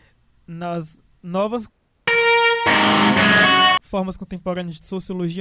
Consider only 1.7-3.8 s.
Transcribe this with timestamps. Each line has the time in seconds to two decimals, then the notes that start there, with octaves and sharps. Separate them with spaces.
2.08 A#4
2.67 G#2 C3
3.17 F#2 G#3
3.44 F#4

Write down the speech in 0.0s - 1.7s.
nas novas